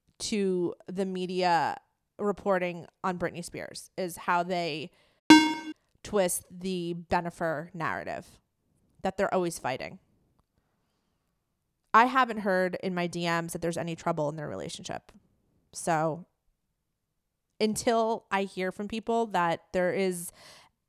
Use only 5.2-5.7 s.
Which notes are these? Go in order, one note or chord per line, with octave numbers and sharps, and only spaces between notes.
D#4